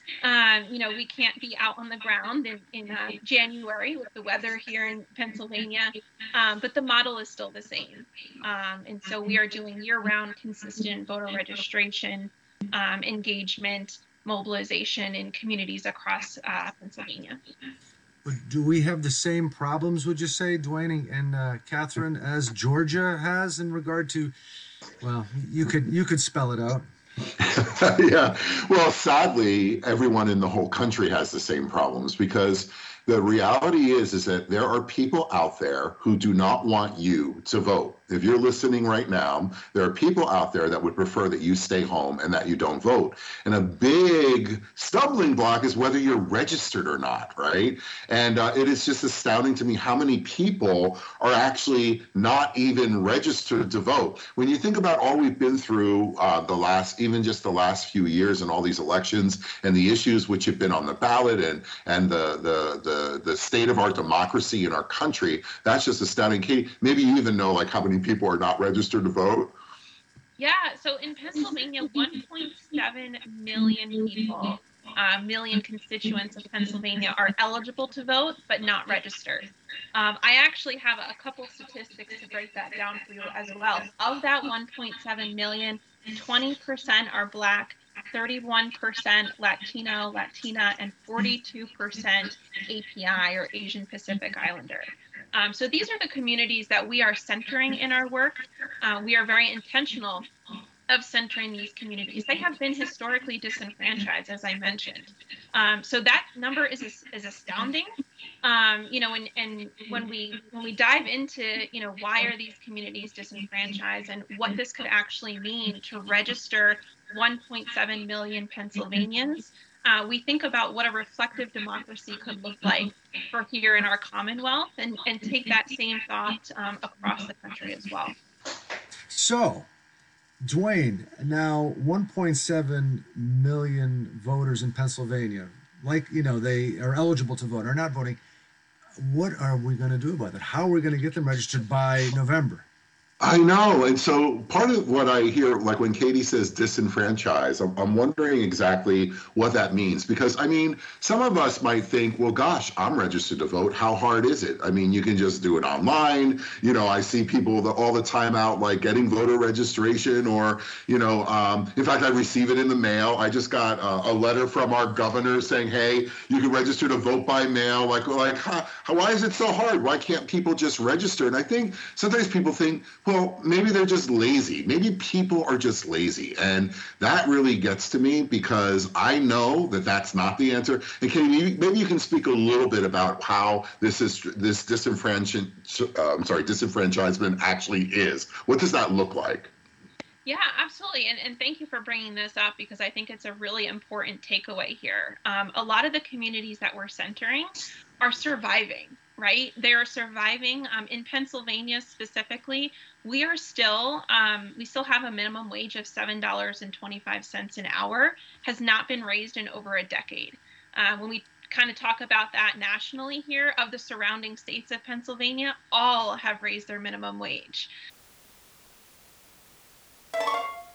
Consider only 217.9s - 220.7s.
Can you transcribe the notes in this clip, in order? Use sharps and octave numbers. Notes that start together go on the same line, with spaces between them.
E5
A5
C#6
F5